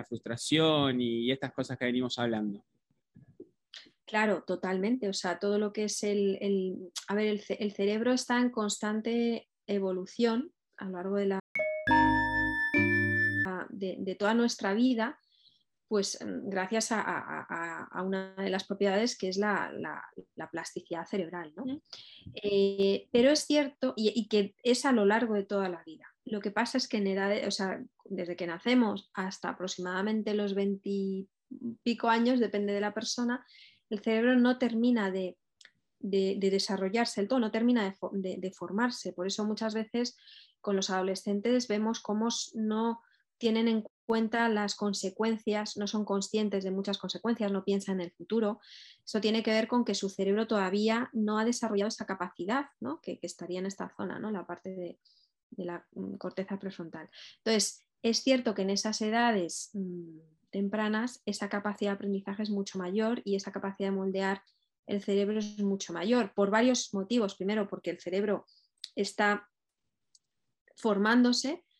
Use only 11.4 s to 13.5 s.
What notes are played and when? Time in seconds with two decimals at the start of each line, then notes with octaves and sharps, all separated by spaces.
11.55 D#5 C#7
11.87 G#1 C4 D#4 A#5 G#6 A6
12.74 G#2 D4 F4 D7